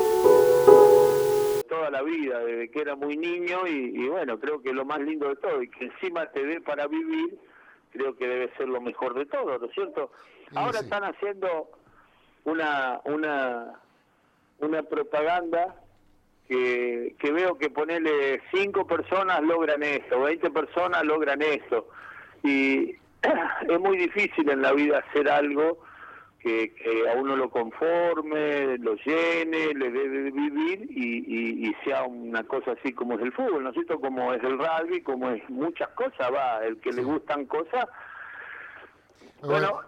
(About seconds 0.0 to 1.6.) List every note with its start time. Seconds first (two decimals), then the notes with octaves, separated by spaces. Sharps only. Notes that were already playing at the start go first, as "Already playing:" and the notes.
Already playing: F#4 A4
0.24 G#4 B4
0.67 G#4 B4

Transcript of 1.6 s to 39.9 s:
toda la vida, desde que era muy niño y, y bueno, creo que lo más lindo de todo y que encima te dé para vivir, creo que debe ser lo mejor de todo, ¿no es cierto? Ahora están haciendo una, una, una propaganda que, que veo que ponerle cinco personas logran esto, 20 personas logran esto. Y es muy difícil en la vida hacer algo que, que a uno lo conforme, lo llene, le dé de vivir y, y, y sea una cosa así como es el fútbol, ¿no es cierto? Como es el rugby, como es muchas cosas, va, el que le gustan cosas. Bueno,